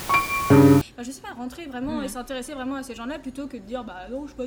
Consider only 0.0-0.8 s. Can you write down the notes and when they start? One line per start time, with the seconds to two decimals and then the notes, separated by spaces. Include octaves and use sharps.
0.09 C#6 D7
0.50 G2 C#3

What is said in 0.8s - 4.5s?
Enfin, je sais pas, rentrer vraiment Mhm. et s'intéresser vraiment à ces gens-là plutôt que de dire bah non, je sais pas,